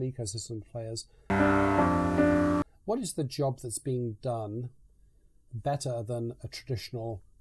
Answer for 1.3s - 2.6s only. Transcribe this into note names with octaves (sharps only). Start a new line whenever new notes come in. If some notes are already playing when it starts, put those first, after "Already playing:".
Already playing: C2 G2
D4
F2
D4